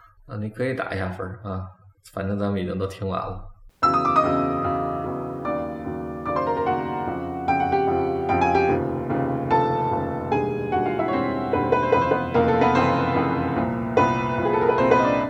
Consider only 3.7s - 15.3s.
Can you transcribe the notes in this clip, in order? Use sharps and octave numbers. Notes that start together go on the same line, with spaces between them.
E2 C#3 F#3 E6
D#6
D6
D#5 D#6
E2 C#3 F#3
E2 C#3 F#3
E2 C#3 F#3
D#2 C#3 F#3 D5 D6
D#2 C#3 F#3
D#2 C#3 F#3 D5 D6
C5 C6
A#4 A#5
A#4 A#5
D#2 C#3 F#3 F#4 F#5
F2 C#3 F3
F2 C#3 F3 G5
F#5
G4 G5
F2 C#3 F3
F2 C#3 F3 G5
G#5
G4 G5
F1 D#2 C#3 F3
F1 D#2 C#3 F3
F1 D#2 C#3 F3 A4 A5
F1 D#2 C#3 F3
E1 D#2 D3 G3 G#4 G#5
E1 D#2 D3 G3 F#4 F#5
F4 F5
E4 E5
C#5
E1 D#2 D3 G3 C4 C5
E1 D#2 D3 G3 B4
C5
B4
C5
F1 F2 C#3 E3 B4
C5
B3 B4
F1 F2 C#3 E3 A#3 A#4
A4
B3 B4
F1 F2 C#3 E3 C4 C5
F1 F2 C#3 E3
C2 A#2 F3
C2 A#2 F3 B3 B4
C2 A#2 F3
G#4
A4
A#4
B4
C2 A#2 F3 C4 C5
B3 B4
D#5
D4 D5